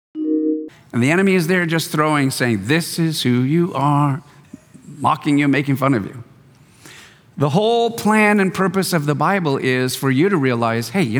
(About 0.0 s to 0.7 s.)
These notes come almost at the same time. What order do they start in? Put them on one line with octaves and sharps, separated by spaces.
D#4 F#4 C#4 A#4